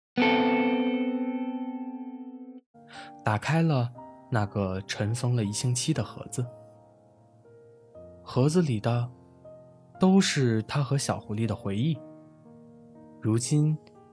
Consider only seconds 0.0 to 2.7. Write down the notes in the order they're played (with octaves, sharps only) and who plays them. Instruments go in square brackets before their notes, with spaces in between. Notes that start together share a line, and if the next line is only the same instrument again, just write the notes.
[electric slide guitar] B3 C4 A4